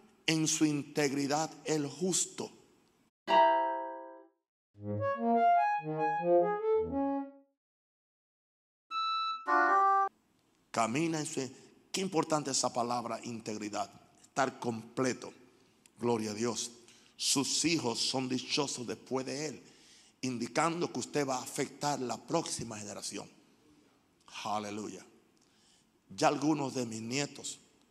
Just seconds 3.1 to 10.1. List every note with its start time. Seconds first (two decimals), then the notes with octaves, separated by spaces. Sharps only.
3.27 E4 G4 C5 A#5
4.77 G#2
5.00 C#5
5.16 A#3
5.35 F5
5.57 G#5
5.81 D#3
5.98 G#5
6.18 F3
6.40 G#4
6.59 A4
6.75 E2
6.89 C#4
8.91 E6
9.47 D4 F4 F#4
9.68 G4